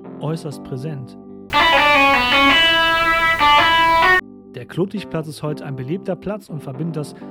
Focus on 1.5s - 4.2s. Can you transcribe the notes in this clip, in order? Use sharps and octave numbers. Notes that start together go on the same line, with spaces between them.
D4
E4
C#4
D4
C#4
B3
C#4
E4
D4
E4
F#4